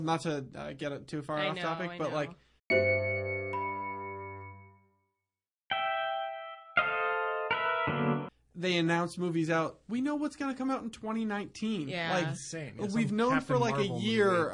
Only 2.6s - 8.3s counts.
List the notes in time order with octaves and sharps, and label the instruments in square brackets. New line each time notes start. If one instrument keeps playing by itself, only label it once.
[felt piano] G2 G3 [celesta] C5 E5 [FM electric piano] C#7
[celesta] B5
[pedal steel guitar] E5 G5
A4 C5 D#5 F5
A#4 B4 E5
D3 F#3 A#3 B3